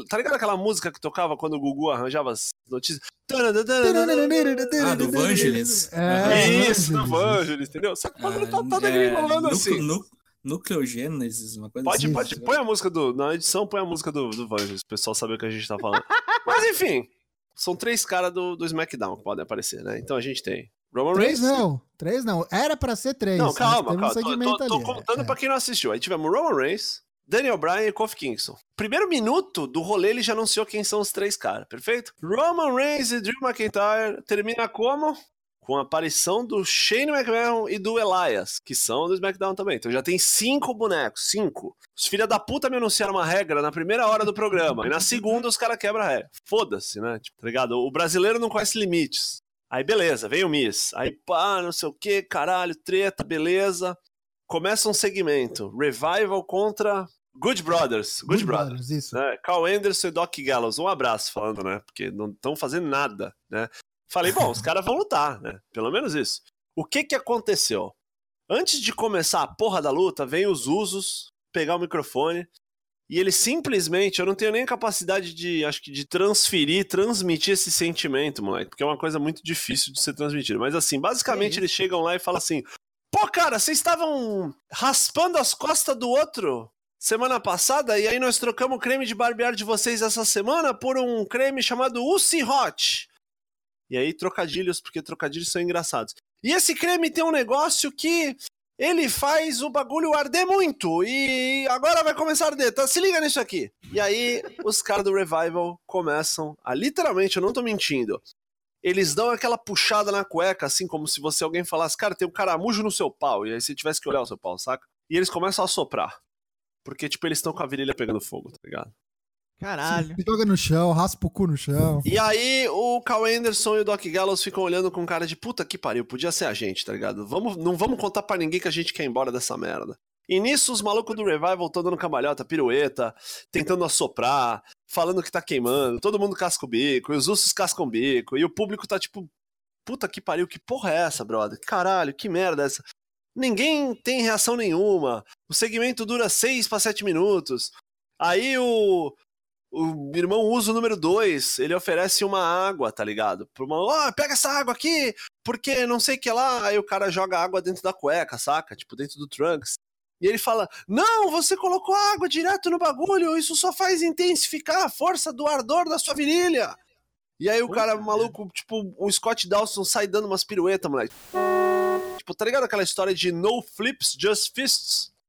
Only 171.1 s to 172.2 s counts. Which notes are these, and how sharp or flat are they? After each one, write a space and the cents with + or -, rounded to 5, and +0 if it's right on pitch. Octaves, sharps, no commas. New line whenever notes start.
G#3 -35 F#4 +0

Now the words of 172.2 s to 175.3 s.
Tipo, tá ligado aquela história de no flips, just fists?